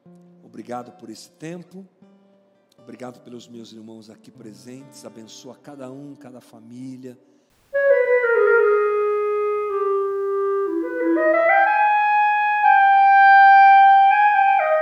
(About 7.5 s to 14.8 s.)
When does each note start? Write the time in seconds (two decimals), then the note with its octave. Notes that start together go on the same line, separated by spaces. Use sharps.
7.74 C#5
7.90 B4
8.06 B4
8.23 A#4
8.35 G#4
8.47 A#4
8.60 G#4
9.70 G4
10.67 E4
10.83 B4
11.01 E4
11.17 D#5
11.33 E5
11.49 G5
11.66 G#5
12.64 G5
14.11 G#5
14.35 G5
14.60 D#5